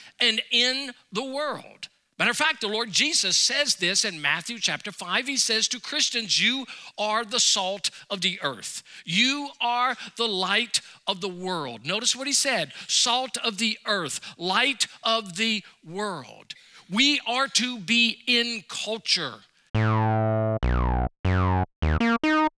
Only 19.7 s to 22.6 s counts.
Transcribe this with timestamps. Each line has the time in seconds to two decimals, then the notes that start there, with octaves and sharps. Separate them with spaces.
19.75 A2
20.63 B1
21.25 F#2
21.82 D#2
22.00 A#3
22.24 D#4